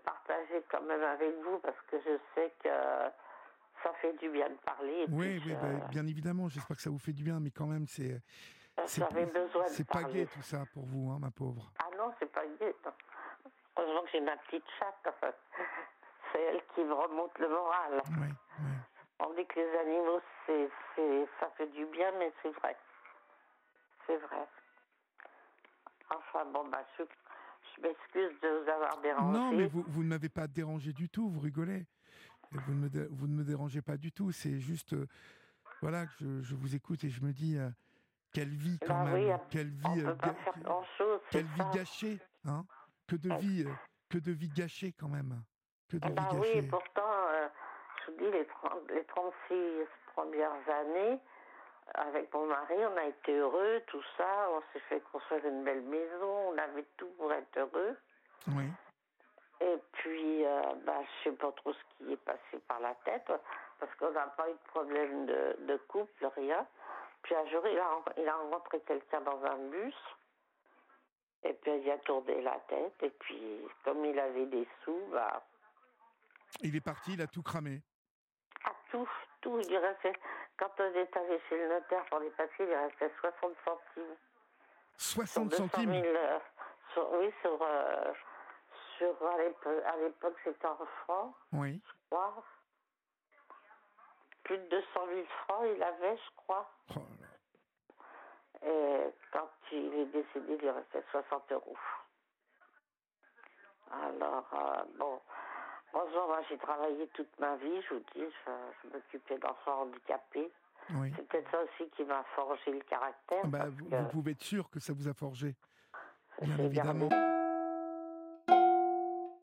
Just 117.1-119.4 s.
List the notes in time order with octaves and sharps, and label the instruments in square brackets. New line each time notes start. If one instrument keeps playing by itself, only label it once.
[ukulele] E4 F#5
F4 F#5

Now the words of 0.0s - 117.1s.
partager quand même avec vous parce que je sais que ça fait du bien de parler. Oui, oui bah, bien évidemment, j'espère que ça vous fait du bien, mais quand même, c'est. C'est pas gai tout ça pour vous, hein, ma pauvre. Ah non, c'est pas gai. Heureusement que j'ai ma petite chatte. C'est elle qui me remonte le moral. Oui, oui. On dit que les animaux, c'est, ça fait du bien, mais c'est vrai. C'est vrai. Enfin bon, bah, je, m'excuse de vous avoir dérangé. Non, mais vous, vous ne m'avez pas dérangé du tout, vous rigolez. Vous ne me, vous ne me dérangez pas du tout, c'est juste. Euh, voilà, que je, je, vous écoute et je me dis. Euh, quelle vie quand bah même, quelle vie, euh, quelle vie gâchée, hein Que de vie, que de vie gâchée quand même, que de bah vie gâchée. Oui, pourtant, je vous dis les, les 36 premières années, avec mon mari, on a été heureux, tout ça. On s'est fait construire une belle maison. On avait tout pour être heureux. Oui. Et puis, euh, bah, je sais pas trop ce qui est passé par la tête, parce qu'on n'a pas eu de problème de, de, couple, rien. Puis un jour, il a, il a rencontré quelqu'un dans un bus. Et puis, il a tourné la tête. Et puis, comme il avait des sous, bah. Il est parti, il a tout cramé. Ah, tout, tout. Il restait. Quand on est allé chez le notaire pour les papiers, il restait 60 centimes. 60 centimes euh, Oui, sur, euh, sur à l'époque, c'était en francs. Oui. Je crois. Plus de 200 000 francs, il avait, je crois. Oh Et quand il est décédé, il restait 60 euros. Alors, euh, bon, Bonjour, moi j'ai travaillé toute ma vie, je vous dis, je, m'occupais d'enfants handicapés. C'est peut-être ça aussi qui m'a forgé le caractère. Ah bah, vous, pouvez être sûr que ça vous a forgé. Bien évidemment.